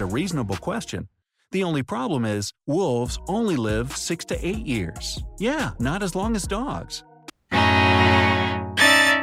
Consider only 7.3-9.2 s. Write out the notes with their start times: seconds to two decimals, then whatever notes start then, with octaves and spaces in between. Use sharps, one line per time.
7.50 F#2 A2 F#3 C#4 D#4
8.76 C#4 D#4 D5 E5 A5 A6